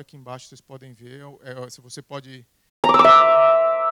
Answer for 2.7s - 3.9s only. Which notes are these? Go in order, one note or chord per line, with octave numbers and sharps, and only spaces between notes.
A#5
D6
E6
D6
E5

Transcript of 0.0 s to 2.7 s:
Aqui embaixo vocês podem ver, é, se você pode